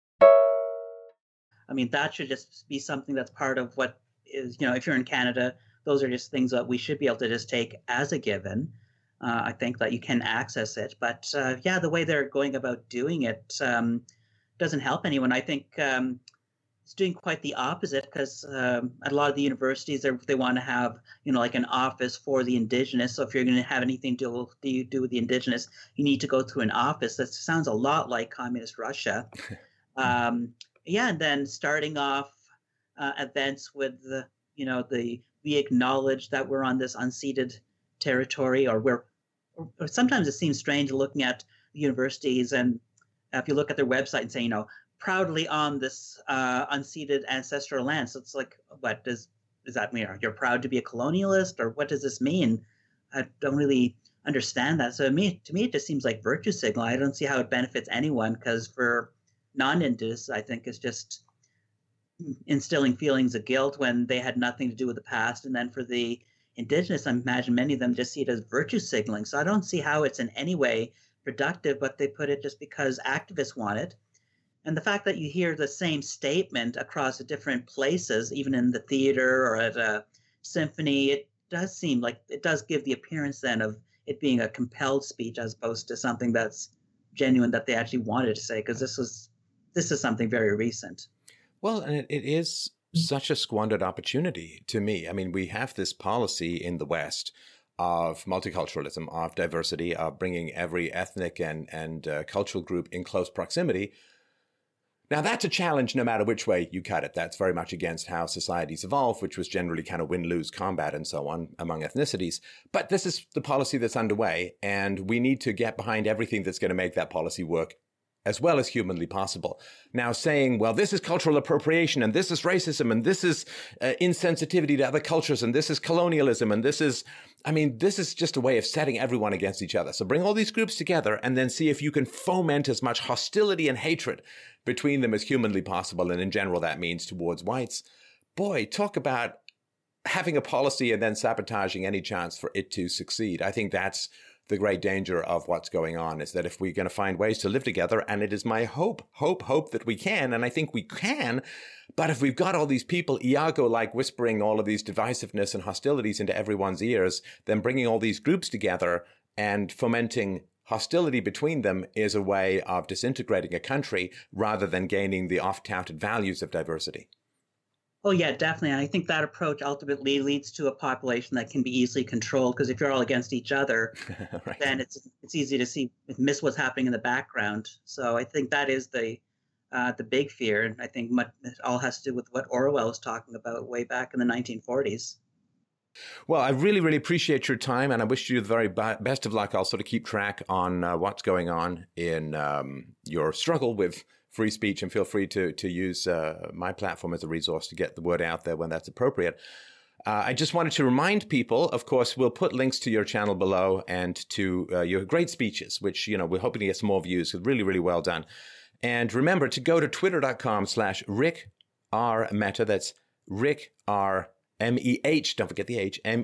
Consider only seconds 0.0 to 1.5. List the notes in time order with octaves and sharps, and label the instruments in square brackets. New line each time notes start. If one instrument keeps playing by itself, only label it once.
[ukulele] A#4 C#5 E5